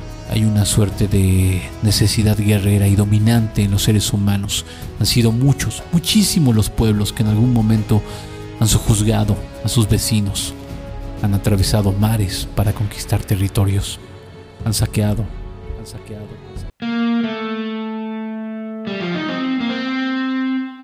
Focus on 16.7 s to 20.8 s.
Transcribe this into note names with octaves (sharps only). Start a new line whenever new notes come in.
A#3
A3
G3
F3
D#4
C4
A#3
C4